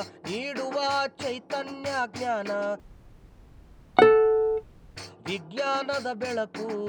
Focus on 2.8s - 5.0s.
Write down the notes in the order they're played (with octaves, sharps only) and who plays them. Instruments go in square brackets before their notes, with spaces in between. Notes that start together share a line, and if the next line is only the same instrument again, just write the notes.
[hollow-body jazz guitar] A4 F#5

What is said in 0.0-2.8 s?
ನೀಡುವ ಚೈತನ್ಯ ಜ್ಞಾನ